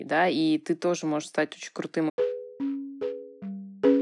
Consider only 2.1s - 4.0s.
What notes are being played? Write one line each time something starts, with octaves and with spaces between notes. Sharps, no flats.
G#4 B4
C#4
G#4 B4
G3
C#4 G#4 B4